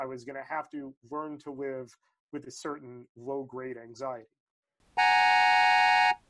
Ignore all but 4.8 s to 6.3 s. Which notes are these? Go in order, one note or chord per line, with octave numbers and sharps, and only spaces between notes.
F#5 G#5 A#5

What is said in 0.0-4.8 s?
I was going to have to learn to live with a certain low grade anxiety.